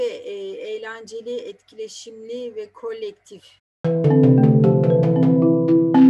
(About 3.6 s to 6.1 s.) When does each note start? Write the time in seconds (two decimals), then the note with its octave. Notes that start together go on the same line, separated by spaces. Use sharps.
3.84 E3 B4
4.04 D3
4.10 C4
4.23 C3
4.38 A3
4.43 D3
4.64 F3 G4
4.84 E3
4.90 B4
5.03 E3
5.16 C4
5.23 E3
5.42 E4
5.68 E4
5.94 C4